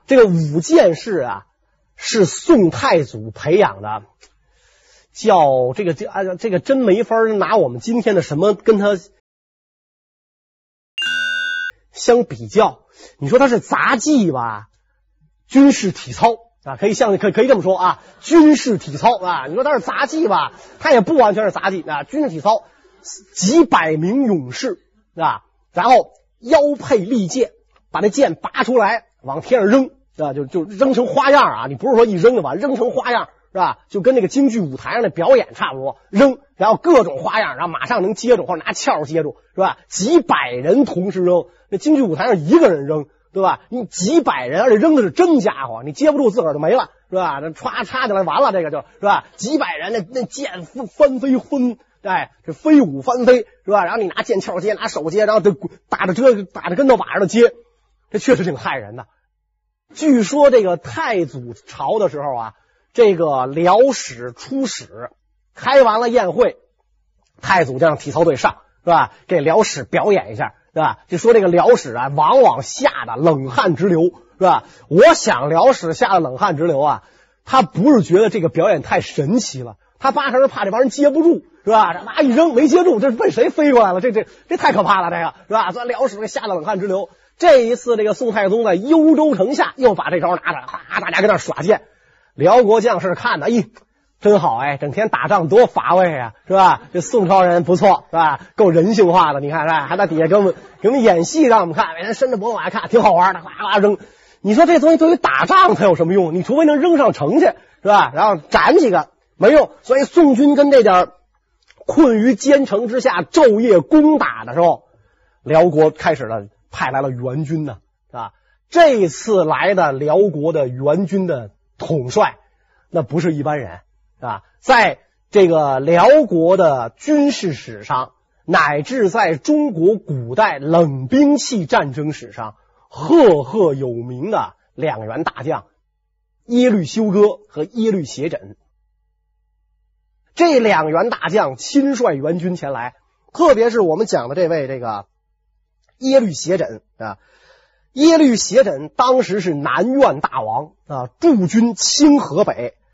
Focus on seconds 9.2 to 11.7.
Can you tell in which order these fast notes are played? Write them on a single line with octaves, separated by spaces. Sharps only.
F7 G6 F#6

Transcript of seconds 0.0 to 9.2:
这个武剑士啊，是宋太祖培养的，叫这个这啊这个真没法拿我们今天的什么跟他